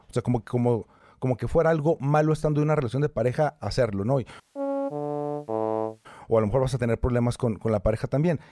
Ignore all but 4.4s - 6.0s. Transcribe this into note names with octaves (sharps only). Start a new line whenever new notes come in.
C#4
D3
A2